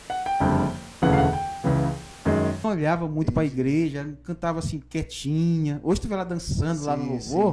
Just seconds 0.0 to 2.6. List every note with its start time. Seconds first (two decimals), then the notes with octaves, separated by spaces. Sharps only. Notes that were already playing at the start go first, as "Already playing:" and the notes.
0.10 F#5
0.26 G5
0.40 F#1 F2 D3 G3
1.02 E1 D2 C#3 E3 A3 F#5
1.13 F5
1.18 F#5
1.33 G5
1.64 C#2 C#3 E3
2.25 F#2 D#3 G#3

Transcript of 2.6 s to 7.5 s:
olhava muito pra igreja, ela cantava assim quietinha. Hoje tu vê ela dançando lá no Sim, louvor,